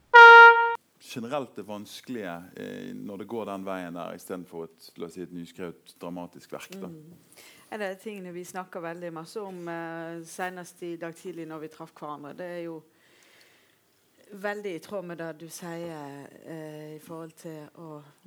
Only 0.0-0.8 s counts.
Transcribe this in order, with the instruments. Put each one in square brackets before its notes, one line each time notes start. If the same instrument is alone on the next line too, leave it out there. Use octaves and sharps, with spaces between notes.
[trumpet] A#4